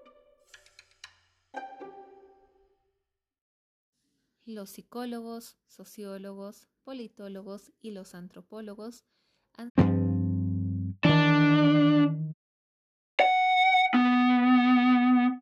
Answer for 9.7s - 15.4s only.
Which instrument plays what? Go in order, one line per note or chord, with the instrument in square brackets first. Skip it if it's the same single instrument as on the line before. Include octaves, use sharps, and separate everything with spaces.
[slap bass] G2 F3 C4
[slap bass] D#3 E3 [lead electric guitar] D4
[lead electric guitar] F#5
B3